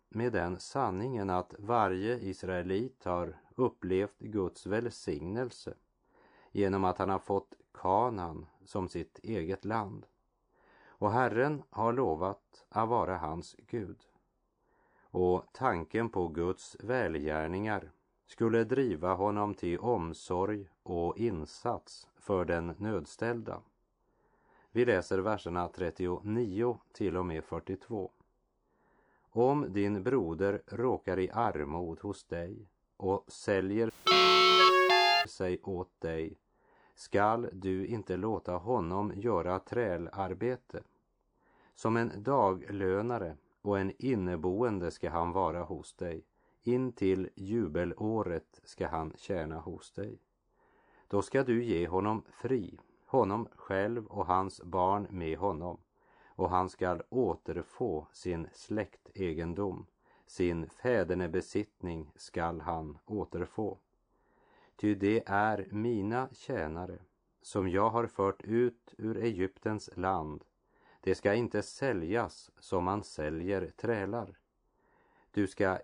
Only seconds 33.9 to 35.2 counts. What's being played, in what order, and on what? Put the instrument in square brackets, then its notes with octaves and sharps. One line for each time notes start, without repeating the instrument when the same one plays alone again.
[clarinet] F#4 [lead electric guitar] A4 F5
[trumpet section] C#5
[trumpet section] G#4 G#5 A5 [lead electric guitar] F5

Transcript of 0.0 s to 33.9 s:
med den sanningen att varje israelit har upplevt Guds välsignelse genom att han har fått Kanan som sitt eget land. Och Herren har lovat att vara hans Gud. Och tanken på Guds välgärningar skulle driva honom till omsorg och insats för den nödställda. Vi läser verserna 39 till och med 42. Om din broder råkar i armod hos dig och säljer